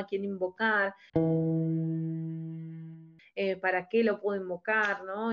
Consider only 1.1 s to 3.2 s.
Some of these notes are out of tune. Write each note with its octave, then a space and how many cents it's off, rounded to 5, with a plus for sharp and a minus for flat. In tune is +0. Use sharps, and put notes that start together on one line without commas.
E3 -30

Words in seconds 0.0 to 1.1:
A quién invocar,